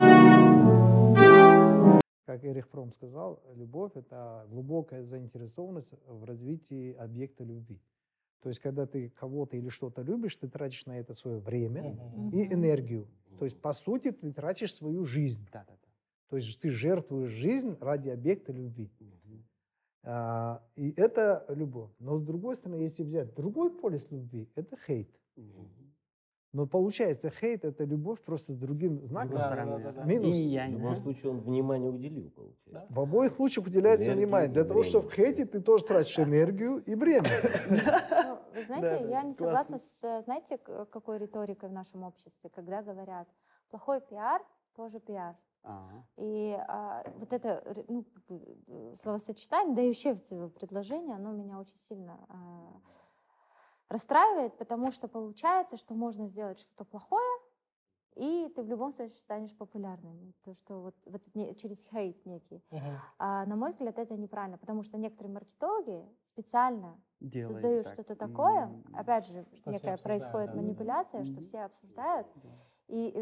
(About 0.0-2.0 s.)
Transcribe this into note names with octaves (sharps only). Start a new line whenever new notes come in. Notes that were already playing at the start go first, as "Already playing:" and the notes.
Already playing: C#3 E3 G3 A#3 D#4 F#4
A#2 F#3 A3
E3 G#3 C#4 E4 G4
C#3 E3 G3 B3 D#4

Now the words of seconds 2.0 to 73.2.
как Эрих Фром сказал, любовь– это глубокая заинтересованность в развитии объекта любви. То есть, когда ты кого-то или что-то любишь, ты тратишь на это свое время и энергию. То есть, по сути, ты тратишь свою жизнь. Да, да, да. То есть, ты жертвуешь жизнь ради объекта любви. А, И это любовь. Но с другой стороны, если взять другой полюс любви, это хейт. Но получается, хейт это любовь просто с другим знаком. Да, стороны, да, да, да. Минус. И В янь, любом да. случае, он внимание уделил, получается. Да. В обоих случаях уделяется Энергию внимание. Для того, чтобы в хейте ты тоже тратишь энергию и время. Ну, вы знаете, я не согласна с, знаете, какой риторикой в нашем обществе, когда говорят, плохой пиар тоже пиар. И а, вот это ну, как бы, э, словосочетание, да и вообще целом предложение, оно меня очень сильно а, расстраивает, потому что получается, что можно сделать что-то плохое, и ты в любом случае станешь популярным. То, что вот, вот не- через хейт некий. Мгм. А, на мой взгляд, это неправильно, потому что некоторые маркетологи специально Делает создают так. что-то такое. М. Опять же, Что некая происходит да, да, да. манипуляция, что все обсуждают. Да. И,